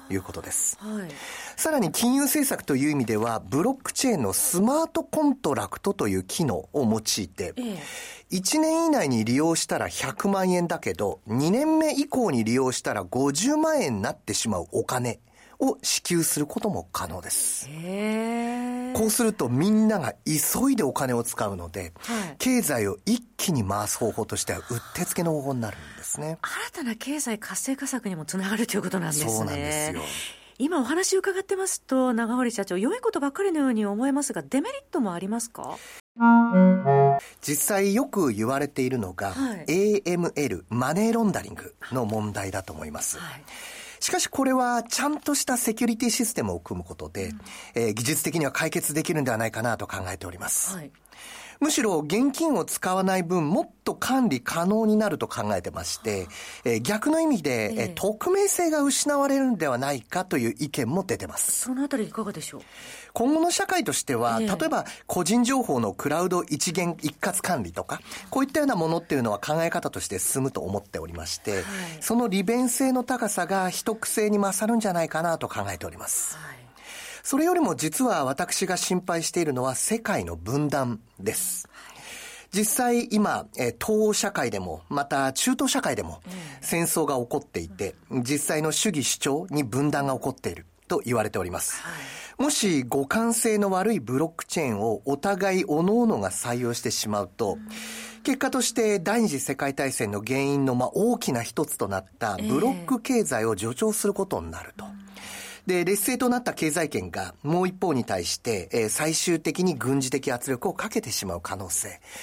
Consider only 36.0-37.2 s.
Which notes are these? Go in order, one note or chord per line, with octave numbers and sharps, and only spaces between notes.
A#3
F#3
C#3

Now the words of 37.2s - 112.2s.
実際よく言われているのが、はい、AML、マネーロンダリングの問題だと思います。はいしかしこれはちゃんとしたセキュリティシステムを組むことで、うん、えー、技術的には解決できるんではないかなと考えております。はいむしろ現金を使わない分、もっと管理可能になると考えてまして、えー、逆の意味で、えー、匿名性が失われるんではないかという意見も出てます。そのあたりいかがでしょう？今後の社会としては、例えば個人情報のクラウド一元一括管理とか、こういったようなものっていうのは考え方として進むと思っておりまして、はい、その利便性の高さが秘匿性に勝るんじゃないかなと考えております。はいそれよりも実は私が心配しているのは世界の分断です。実際今、東欧社会でも、また中東社会でも戦争が起こっていて、実際の主義主張に分断が起こっていると言われております。もし互換性の悪いブロックチェーンをお互い各々が採用してしまうと、結果として第二次世界大戦の原因のまあ大きな一つとなったブロック経済を助長することになると。で、劣勢となった経済圏がもう一方に対して、えー、最終的に軍事的圧力をかけてしまう可能性。